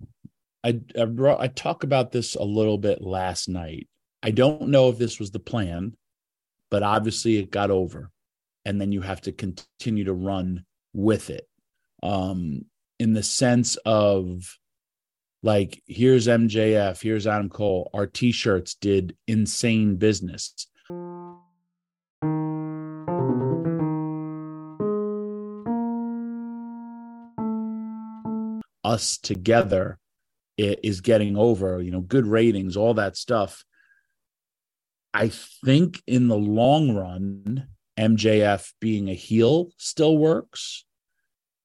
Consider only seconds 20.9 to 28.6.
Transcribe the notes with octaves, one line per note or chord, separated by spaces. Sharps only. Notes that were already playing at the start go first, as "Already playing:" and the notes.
Already playing: F3
D#3
F3
C3
B2
C3
E3
E3
D#3
G#3
A#3
A3
A3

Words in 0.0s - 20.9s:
I, I, brought, I talk about this a little bit last night. I don't know if this was the plan, but obviously it got over. And then you have to continue to run with it um, in the sense of like, here's MJF, here's Adam Cole. Our t shirts did insane business.